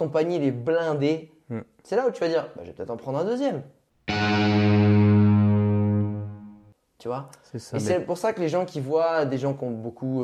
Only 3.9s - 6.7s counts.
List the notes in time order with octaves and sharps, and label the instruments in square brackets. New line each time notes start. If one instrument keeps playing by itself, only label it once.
[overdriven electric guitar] G#2 F#5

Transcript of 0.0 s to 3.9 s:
ton panier il est blindé, Hmm. c'est là où tu vas dire, bah, je vais peut-être en prendre un deuxième.